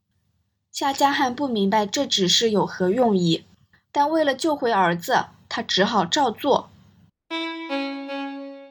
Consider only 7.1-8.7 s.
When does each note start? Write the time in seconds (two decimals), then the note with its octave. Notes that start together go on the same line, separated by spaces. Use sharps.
7.31 E4
7.70 C#4
8.09 C#4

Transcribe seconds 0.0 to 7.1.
夏加汉不明白这只是有何用意，但为了救回儿子，他只好照做。